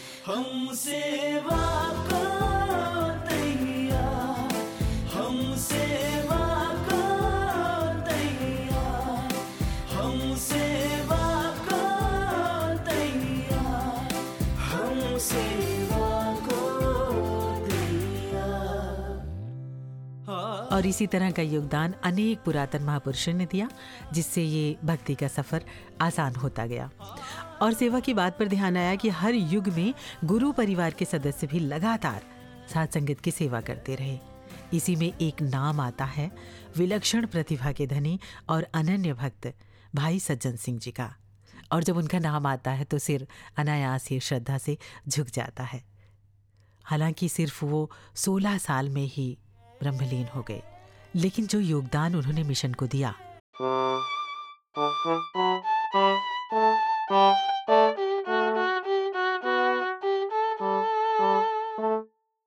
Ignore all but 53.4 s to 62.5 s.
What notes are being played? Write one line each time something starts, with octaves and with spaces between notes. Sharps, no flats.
C3 D6
D3 D6
E3
F#3 B5
A5
G3 B5
A3 A5
G3 G5
A3 D5
G4
A3 F#4
F#4
G4
F#4
B3 F#4
G4
A4
G3 A4
G3
A3